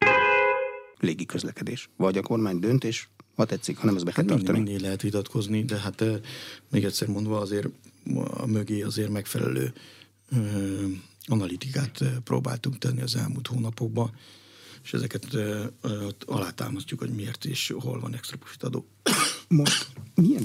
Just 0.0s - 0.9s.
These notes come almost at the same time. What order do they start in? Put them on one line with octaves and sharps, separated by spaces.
G#4 C5 B4